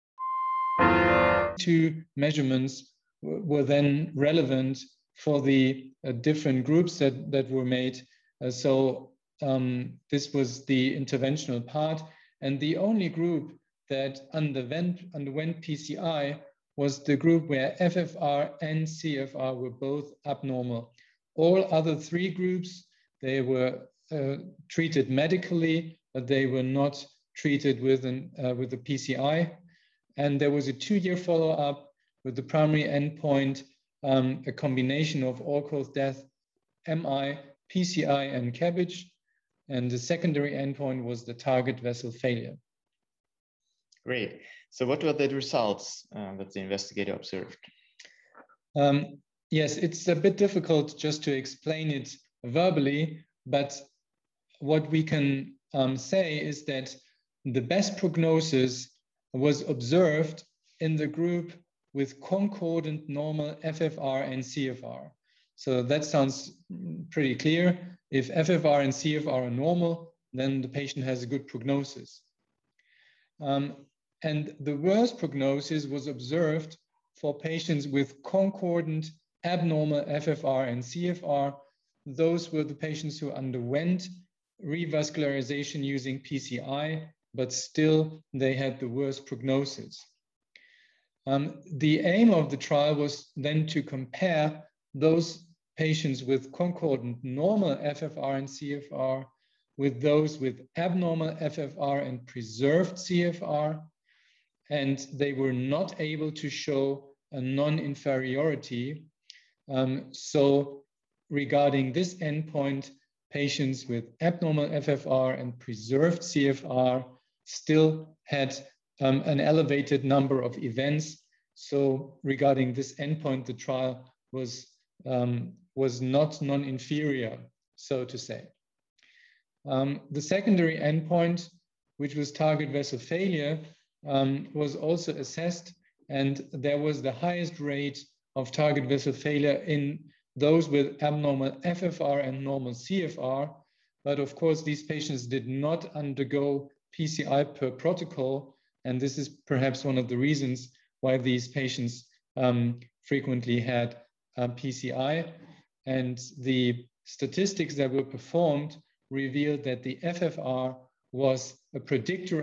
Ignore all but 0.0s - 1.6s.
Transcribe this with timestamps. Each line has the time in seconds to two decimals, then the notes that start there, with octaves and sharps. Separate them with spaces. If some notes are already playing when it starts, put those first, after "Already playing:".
0.20 C6
0.79 G1 E2 F3 F4
1.10 D5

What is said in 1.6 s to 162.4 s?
two measurements were then relevant for the uh, different groups that, that were made. Uh, so um, this was the interventional part. And the only group that underwent, underwent PCI was the group where FFR and CFR were both abnormal. All other three groups, they were uh, treated medically, but they were not treated with, an, uh, with a PCI. And there was a two-year follow-up with the primary endpoint, um, a combination of all-cause death, MI, PCI, and CABG. And the secondary endpoint was the target vessel failure. Great. So, what were the results uh, that the investigator observed? Um, yes, it's a bit difficult just to explain it verbally, but what we can um, say is that the best prognosis was observed in the group with concordant normal FFR and CFR. So that sounds pretty clear. If FFR and CFR are normal, then the patient has a good prognosis. Um, and the worst prognosis was observed for patients with concordant abnormal FFR and CFR. Those were the patients who underwent revascularization using PCI, but still they had the worst prognosis. Um, the aim of the trial was then to compare those patients with concordant normal FFR and CFR with those with abnormal FFR and preserved CFR and they were not able to show a non-inferiority. Um, so regarding this endpoint, patients with abnormal FFR and preserved CFR still had um, an elevated number of events. So regarding this endpoint, the trial was, um, was not non-inferior, so to say. Um, the secondary endpoint, which was target vessel failure, um, was also assessed, and there was the highest rate of target vessel failure in those with abnormal FFR and normal CFR. But of course, these patients did not undergo PCI per protocol, and this is perhaps one of the reasons why these patients um, frequently had uh, PCI. And the statistics that were performed revealed that the FFR was a predictor